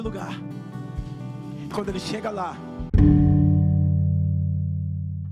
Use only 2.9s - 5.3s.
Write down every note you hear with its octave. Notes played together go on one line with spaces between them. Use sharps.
F#2 D3